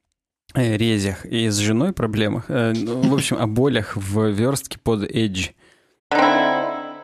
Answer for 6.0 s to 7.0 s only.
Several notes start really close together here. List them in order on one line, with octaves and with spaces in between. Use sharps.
D3 D#4 C4 E4